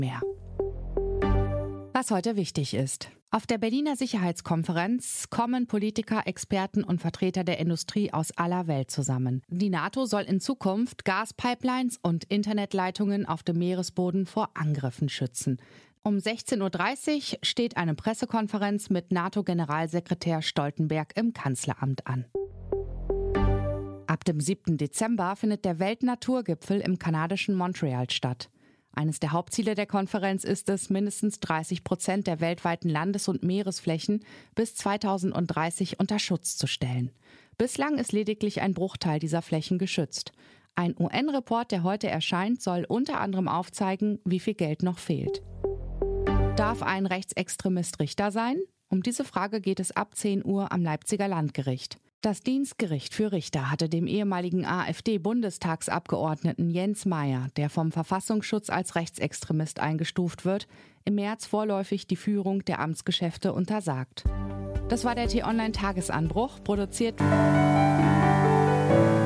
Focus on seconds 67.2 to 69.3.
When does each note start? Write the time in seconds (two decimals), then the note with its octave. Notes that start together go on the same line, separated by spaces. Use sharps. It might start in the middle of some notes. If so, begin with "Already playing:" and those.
Already playing: G2 D3
67.32 E5
67.55 F#5
67.76 G5
67.99 D3 F#5
68.03 G2
68.22 G4
68.44 A4
68.67 B4
68.89 A2 E3 C#5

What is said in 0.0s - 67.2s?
mehr. Was heute wichtig ist. Auf der Berliner Sicherheitskonferenz kommen Politiker, Experten und Vertreter der Industrie aus aller Welt zusammen. Die NATO soll in Zukunft Gaspipelines und Internetleitungen auf dem Meeresboden vor Angriffen schützen. Um 16.30 Uhr steht eine Pressekonferenz mit NATO-Generalsekretär Stoltenberg im Kanzleramt an. Ab dem 7. Dezember findet der Weltnaturgipfel im kanadischen Montreal statt. Eines der Hauptziele der Konferenz ist es, mindestens 30 Prozent der weltweiten Landes- und Meeresflächen bis 2030 unter Schutz zu stellen. Bislang ist lediglich ein Bruchteil dieser Flächen geschützt. Ein UN-Report, der heute erscheint, soll unter anderem aufzeigen, wie viel Geld noch fehlt. Darf ein Rechtsextremist Richter sein? Um diese Frage geht es ab 10 Uhr am Leipziger Landgericht. Das Dienstgericht für Richter hatte dem ehemaligen AfD-Bundestagsabgeordneten Jens Meyer, der vom Verfassungsschutz als Rechtsextremist eingestuft wird, im März vorläufig die Führung der Amtsgeschäfte untersagt. Das war der T-Online-Tagesanbruch, produziert